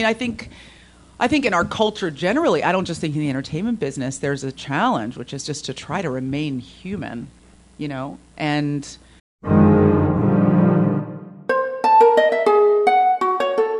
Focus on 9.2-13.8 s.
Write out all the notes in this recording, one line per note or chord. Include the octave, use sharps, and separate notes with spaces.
G1 F#2 D3 D#3 F3 G#3
A#2 D3 D#3 F3 G3
C5
A5
A#4
D#5
E5
G#4
F#5
F#4
C#5
A4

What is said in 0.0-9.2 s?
I think I think in our culture generally, I don't just think in the entertainment business. There's a challenge, which is just to try to remain human, you know, and